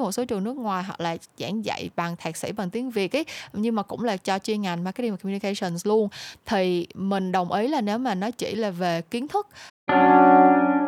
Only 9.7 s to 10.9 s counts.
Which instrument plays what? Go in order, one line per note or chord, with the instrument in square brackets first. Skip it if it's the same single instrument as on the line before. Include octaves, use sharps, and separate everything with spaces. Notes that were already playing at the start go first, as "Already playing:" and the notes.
[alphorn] F#3 [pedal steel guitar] C#4 D4